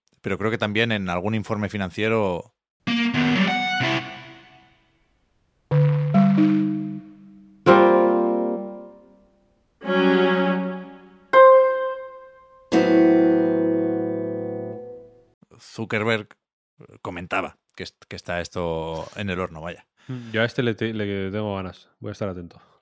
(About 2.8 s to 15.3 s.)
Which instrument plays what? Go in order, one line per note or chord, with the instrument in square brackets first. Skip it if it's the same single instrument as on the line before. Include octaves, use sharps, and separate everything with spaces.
[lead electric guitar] A#3
D#3 B3
F#3 G3
F#5
C3 E4
[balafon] D3
G3
D#4
[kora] G3 A#3 C4 F4
[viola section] F#3 G3 C#4
[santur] C5
[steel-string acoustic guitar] A2 E3 F#3 B3 C4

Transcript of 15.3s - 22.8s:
Zuckerberg comentaba que, que está esto en el horno, vaya. Yo a este le, te- le tengo ganas. Voy a estar atento.